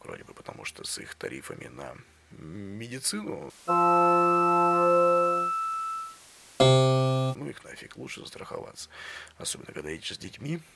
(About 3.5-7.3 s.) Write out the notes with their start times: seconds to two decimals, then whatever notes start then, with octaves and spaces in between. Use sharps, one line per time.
3.69 F3 E6
6.60 C3